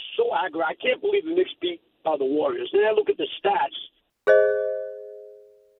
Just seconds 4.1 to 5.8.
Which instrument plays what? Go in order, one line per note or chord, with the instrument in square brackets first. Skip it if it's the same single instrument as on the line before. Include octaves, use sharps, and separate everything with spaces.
[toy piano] G#4 C5 D#5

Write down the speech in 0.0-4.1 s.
so aggravating. I can't believe the Knicks beat uh, the Warriors. Then I look at the stats,